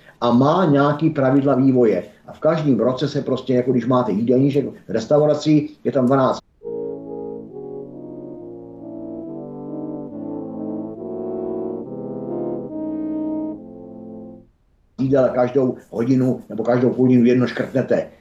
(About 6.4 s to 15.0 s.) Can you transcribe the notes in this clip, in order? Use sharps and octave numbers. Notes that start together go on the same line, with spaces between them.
A2 E3 A3 C#4 G#4 A#4
G#4 A#4
C#3 F#3 B3 D4 F#4 G#4
D#4 F4
A#2 F3 A#3 C#4
D4 E4
D3 G3 B3 D4
D#4
A2 E3 A3 C4 D4
D#4
A2 F3 A#3 D4 E4 F#4
C3 E3 G#3 B3
D#4 F4
G#2 E3 A3 C#4 D#4
A2 F3 A3 C4